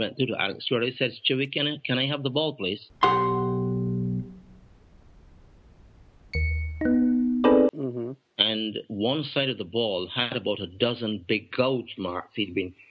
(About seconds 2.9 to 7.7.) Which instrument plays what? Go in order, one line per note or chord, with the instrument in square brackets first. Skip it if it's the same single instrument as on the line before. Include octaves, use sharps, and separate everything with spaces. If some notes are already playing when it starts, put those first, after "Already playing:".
[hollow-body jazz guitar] B1 G4 F#5 C6
[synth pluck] D#2 C#7
B3 D#4
C4 D#4 G#4 A4 B4 D5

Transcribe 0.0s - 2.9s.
went through to Alex Stewart, I said, Stewie, can I, can I have the ball, please?